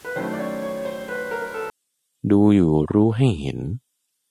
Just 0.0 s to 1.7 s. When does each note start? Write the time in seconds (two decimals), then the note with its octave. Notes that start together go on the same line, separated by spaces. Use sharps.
0.05 B4
0.16 D#3 F#3 A3 C#4 E4 C5
0.33 D5
0.39 C#5
0.62 C#5
0.85 C5
1.08 B4
1.31 A#4
1.54 A4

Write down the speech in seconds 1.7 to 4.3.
ดูอยู่รู้ให้เห็น